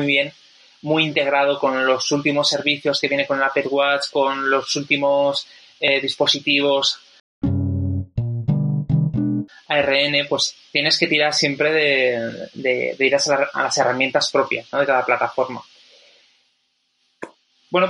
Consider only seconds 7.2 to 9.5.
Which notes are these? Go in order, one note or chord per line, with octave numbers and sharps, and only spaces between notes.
F#2 C3 G3 C#4
A#2
B2 D3 G3
C3 D#3 G3
B2 G#3 D4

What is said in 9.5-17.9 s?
ARN, pues tienes que tirar siempre de, ir a, las herramientas propias de cada plataforma. Bueno,